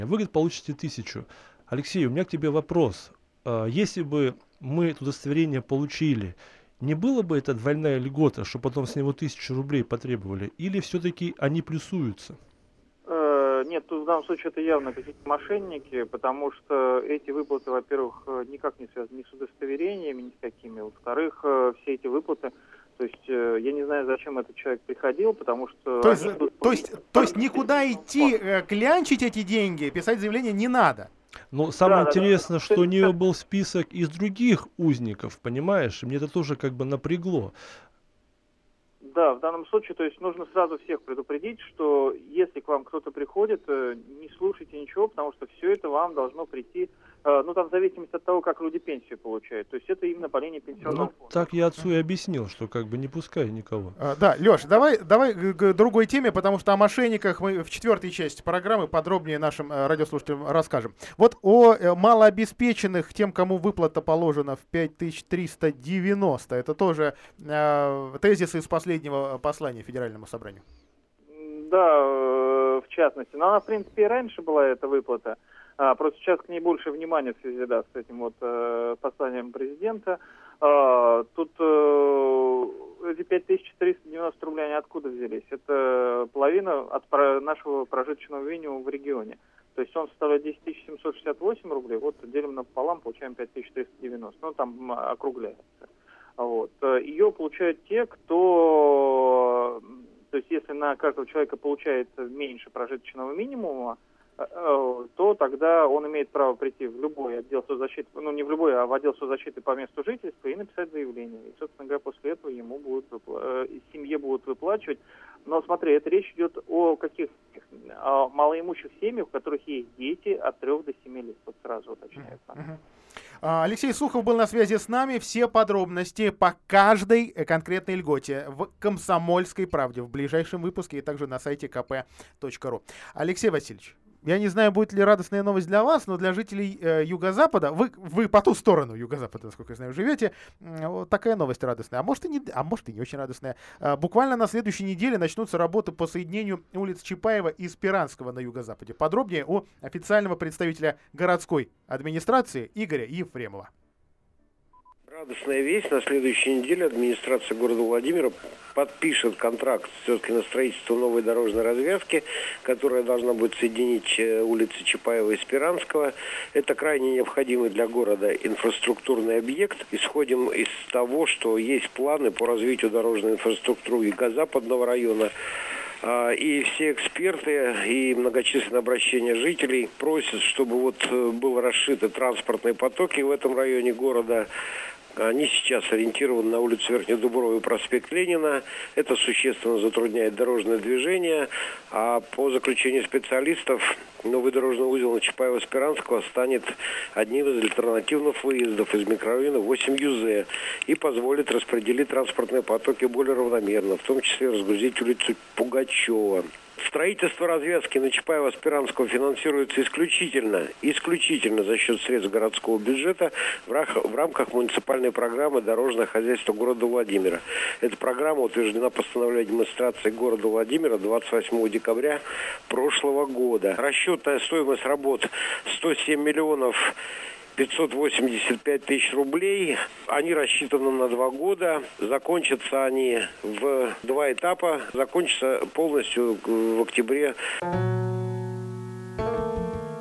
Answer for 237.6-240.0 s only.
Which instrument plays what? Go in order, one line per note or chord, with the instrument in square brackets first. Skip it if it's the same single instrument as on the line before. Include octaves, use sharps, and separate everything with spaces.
[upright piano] F3
[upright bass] A#2 [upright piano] F#3
[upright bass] C3 [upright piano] A3
[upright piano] A#3
[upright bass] D#3 [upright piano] A3
[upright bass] F3
D#3